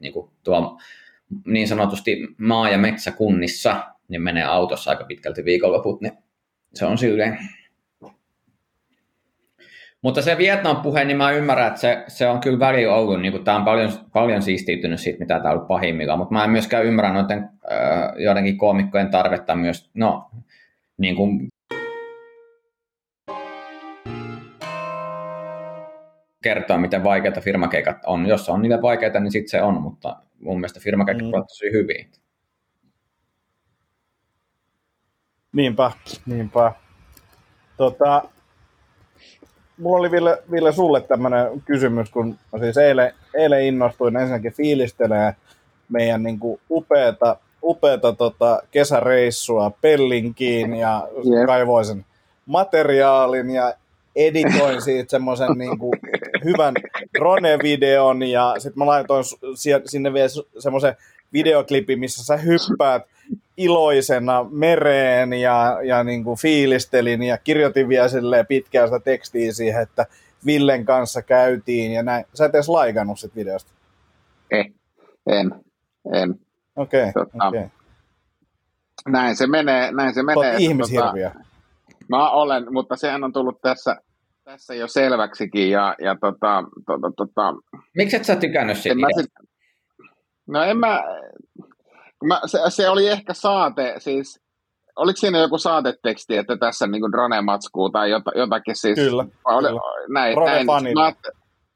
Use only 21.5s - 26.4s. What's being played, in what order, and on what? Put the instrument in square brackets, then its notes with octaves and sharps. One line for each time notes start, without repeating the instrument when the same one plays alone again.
[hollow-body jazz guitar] A#4
[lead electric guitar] D#4 [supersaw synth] G4 [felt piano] C#5 G#5 C6
[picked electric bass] A#2 D3 [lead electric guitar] F4 [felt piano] G4 G#4 [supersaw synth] E6
[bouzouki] E3 C5 [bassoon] D#4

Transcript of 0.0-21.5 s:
niinku tuo niin sanotusti maa- ja metsäkunnissa, niin menee autossa aika pitkälti viikonloput, niin se on silleen. Mutta se Vietnam-puhe, niin mä ymmärrän, että se, se on kyllä välillä ollut, niin tämä on paljon, paljon siistiytynyt siitä, mitä tämä on ollut pahimmillaan, mutta mä en myöskään ymmärrä noiden äh, joidenkin koomikkojen tarvetta myös, no, niin kuin